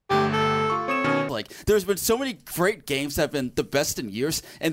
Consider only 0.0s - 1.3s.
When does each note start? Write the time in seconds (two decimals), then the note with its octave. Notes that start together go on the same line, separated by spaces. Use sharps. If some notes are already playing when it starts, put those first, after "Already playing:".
0.10 G1 D3 A3 G4
0.33 A4
0.70 F4 C#6
0.88 C4 C#5 D#6 E7
1.04 B2 D#3 C#4